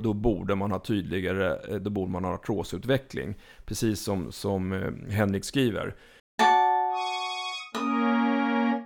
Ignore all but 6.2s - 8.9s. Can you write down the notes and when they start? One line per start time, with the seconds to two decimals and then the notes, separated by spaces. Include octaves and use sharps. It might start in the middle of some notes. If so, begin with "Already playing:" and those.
6.39 F#4 D5 A5
6.92 C#6 D#6
7.75 A#3 C#4 A#4 D#6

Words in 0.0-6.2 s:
Då borde man ha tydligare, eh, då borde man ha artrosutveckling. Precis som, som eh, Henrik skriver.